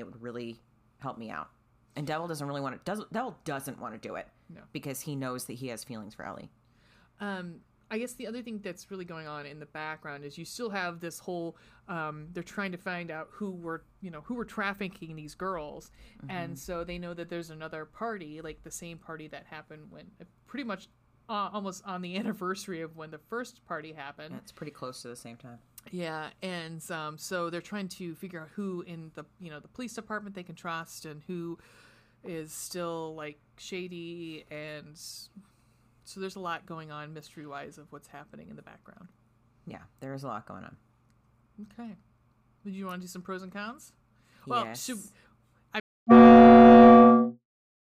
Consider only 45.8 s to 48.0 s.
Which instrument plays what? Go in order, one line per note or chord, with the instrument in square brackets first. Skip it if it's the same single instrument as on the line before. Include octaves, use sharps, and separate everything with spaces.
[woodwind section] B2 A#3